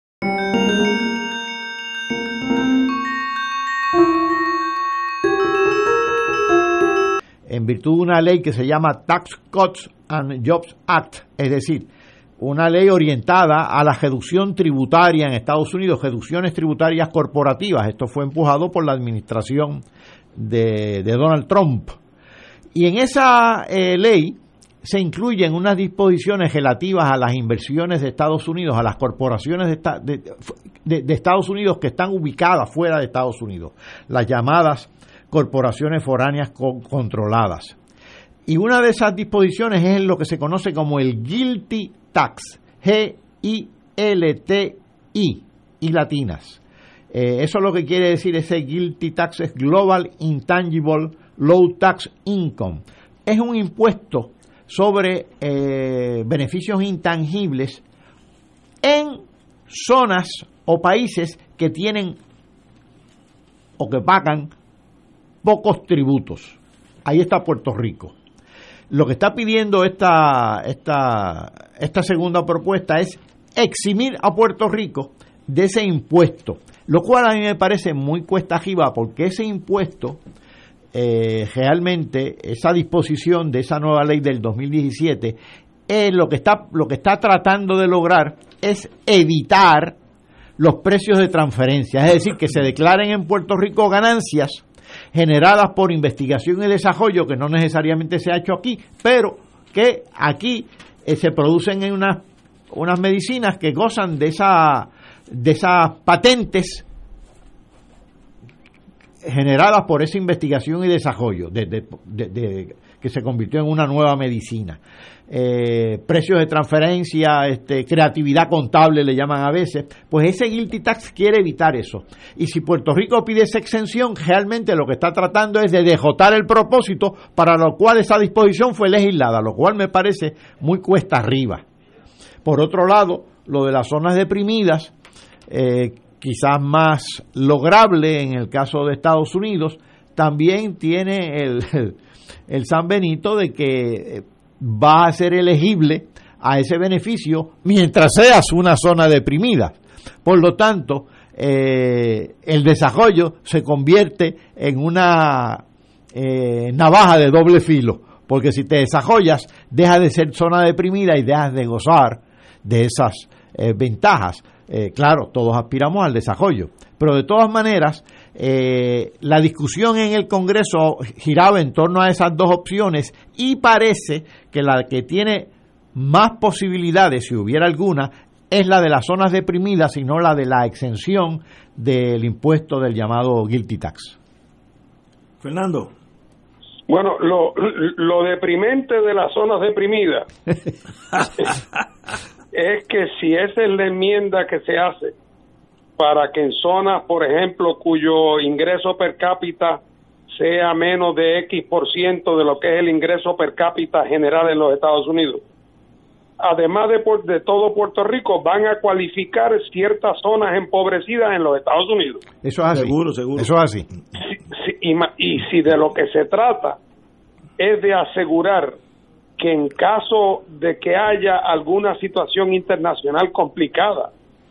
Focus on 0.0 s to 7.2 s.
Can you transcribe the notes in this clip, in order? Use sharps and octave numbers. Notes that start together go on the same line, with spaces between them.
G3 C#7
G6
A#3 F7
G#3 G6
A#3 C#7
G6
F7
G6
C#7
G6
F7
G6
A#3 C#7
G6
C4 F7
A#3
C4 G6
G6
C#6
A#6
C#6
G6
C#6
A#6
C#6
F4
E4 G6
C#6
A#6
C#6
G6
C#6
A#6
C#6
G4 G#6
G4 E6
E7
G#4
E6
A#4 G#6
A#4 E6
E7
G#4
E6
F4 G#6
E6
G4 E7
E6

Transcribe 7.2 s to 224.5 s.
en virtud de una ley que se llama Tax Cuts and Jobs Act, es decir, una ley orientada a la reducción tributaria en Estados Unidos, reducciones tributarias corporativas. Esto fue empujado por la administración de, Donald Trump. Y en esa eh, ley se incluyen unas disposiciones relativas a las inversiones de Estados Unidos, a las corporaciones de, Estados Unidos que están ubicadas fuera de Estados Unidos, las llamadas corporaciones foráneas controladas. Y una de esas disposiciones es lo que se conoce como el Guilty Tax, G-I-L-T-I, y latinas. Eh, eso lo que quiere decir ese Guilty Tax es Global Intangible Low Tax Income. Es un impuesto sobre eh, beneficios intangibles en zonas o países que tienen o que pagan pocos tributos. Ahí está Puerto Rico. Lo que está pidiendo esta, esta, esta segunda propuesta es eximir a Puerto Rico de ese impuesto, lo cual a mí me parece muy cuesta arriba porque ese impuesto, eh, realmente, esa disposición de esa nueva ley del 2017, es lo que está, lo que está tratando de lograr es evitar los precios de transferencia, es decir, que se declaren en Puerto Rico ganancias generadas por investigación y desarrollo, que no necesariamente se ha hecho aquí, pero que aquí eh, se producen en unas, unas medicinas que gozan de, esa, de esas patentes generadas por esa investigación y desarrollo de, que se convirtió en una nueva medicina. Eh, precios de transferencia, este, creatividad contable le llaman a veces, pues ese guilty tax quiere evitar eso. Y si Puerto Rico pide esa exención, realmente lo que está tratando es de dejotar el propósito para lo cual esa disposición fue legislada, lo cual me parece muy cuesta arriba. Por otro lado, lo de las zonas deprimidas, eh, quizás más lograble en el caso de Estados Unidos, también tiene el, el, San Benito de que eh, va a ser elegible a ese beneficio mientras seas una zona deprimida. Por lo tanto, eh, el desarrollo se convierte en una eh, navaja de doble filo, porque si te desarrollas, deja de ser zona deprimida y dejas de gozar de esas ventajas. Claro, todos aspiramos al desarrollo, pero de todas maneras, eh, la discusión en el Congreso giraba en torno a esas dos opciones y parece que la que tiene más posibilidades, si hubiera alguna, es la de las zonas deprimidas y no la de la exención del impuesto del llamado guilty tax. Fernando. Bueno, lo, lo deprimente de las zonas deprimidas es que si esa es la enmienda que se hace, para que en zonas, por ejemplo, cuyo ingreso per cápita sea menos de X por ciento de lo que es el ingreso per cápita general en los Estados Unidos. Además de, de todo Puerto Rico, van a cualificar ciertas zonas empobrecidas en los Estados Unidos. Eso es así. Seguro, seguro. Eso es así. y, y si de lo que se trata es de asegurar que en caso de que haya alguna situación internacional complicada,